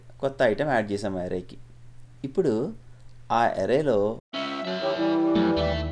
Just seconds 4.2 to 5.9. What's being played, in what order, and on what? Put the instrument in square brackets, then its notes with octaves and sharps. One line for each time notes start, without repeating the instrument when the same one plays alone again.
[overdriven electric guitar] G#3 C#4 [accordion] E5
[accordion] F#3 [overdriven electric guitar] A#4 E5
[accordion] D#3 E4 G4 [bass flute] C#5
[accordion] E3 G3 [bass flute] E4
[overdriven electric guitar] F2 [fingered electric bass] F#3 A3
[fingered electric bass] D#2 [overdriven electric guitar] A3 E5